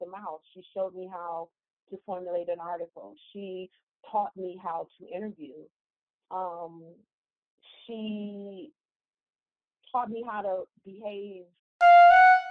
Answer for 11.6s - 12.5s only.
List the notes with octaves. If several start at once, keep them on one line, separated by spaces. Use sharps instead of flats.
F5
F#5